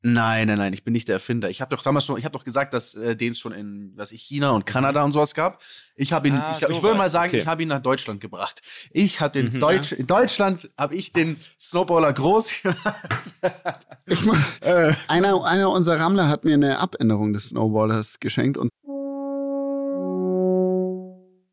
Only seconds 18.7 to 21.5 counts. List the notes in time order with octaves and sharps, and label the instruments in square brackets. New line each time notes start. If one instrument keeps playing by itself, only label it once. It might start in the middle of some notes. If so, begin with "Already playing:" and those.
[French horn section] C#4
[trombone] F#3